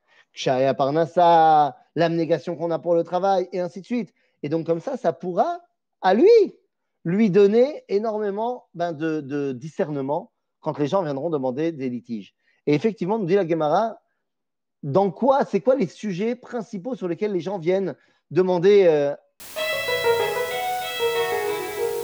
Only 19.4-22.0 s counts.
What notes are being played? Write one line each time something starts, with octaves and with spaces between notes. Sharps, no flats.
D#5 E5
C#5
B4
A#4
G#4 E5
B4
F#5
E5
A#4
F#4 A#4
G#4
E4 G#4
F#4
G#4
A#4